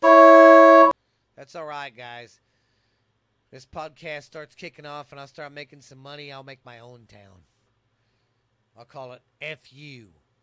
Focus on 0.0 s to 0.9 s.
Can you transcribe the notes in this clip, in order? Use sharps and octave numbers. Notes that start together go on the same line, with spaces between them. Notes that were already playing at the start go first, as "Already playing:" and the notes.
E4 C#5